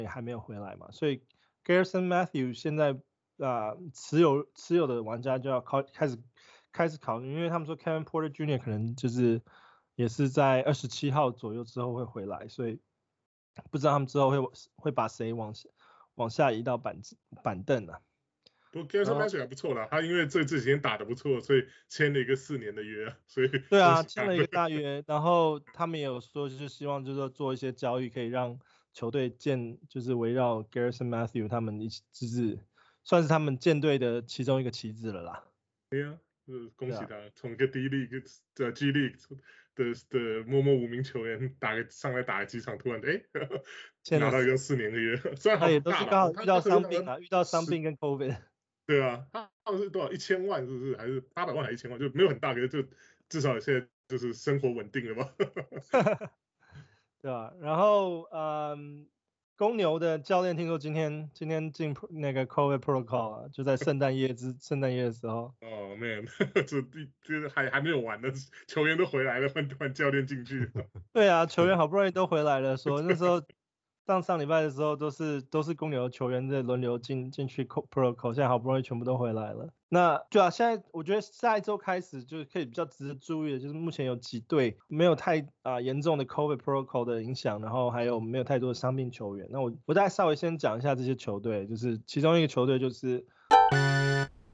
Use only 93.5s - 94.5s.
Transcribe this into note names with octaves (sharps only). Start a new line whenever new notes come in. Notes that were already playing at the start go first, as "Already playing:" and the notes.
A4 B4 G5
C#3 F#4 F#6 A6